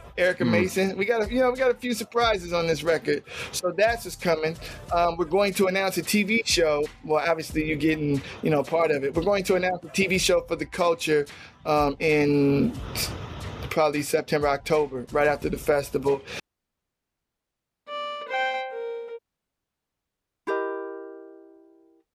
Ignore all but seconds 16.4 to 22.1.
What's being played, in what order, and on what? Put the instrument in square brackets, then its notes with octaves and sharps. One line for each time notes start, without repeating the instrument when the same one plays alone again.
[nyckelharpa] D5
C5 G5
A#4
[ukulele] E4 G4 A#4 D#5